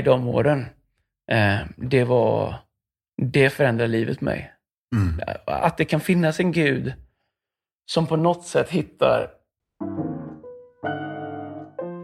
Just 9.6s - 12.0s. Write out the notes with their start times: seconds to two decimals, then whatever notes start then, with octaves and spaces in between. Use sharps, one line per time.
9.81 G2 E4
9.97 D#2 D3 E3 A#3 C4
10.43 B4
10.83 G#1 D3 D#4 F5 F#5 F#6
11.79 F3 C5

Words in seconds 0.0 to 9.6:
de åren, eh, det var, det förändrade livet för mig. Mm. Att det kan finnas en gud som på något sätt hittar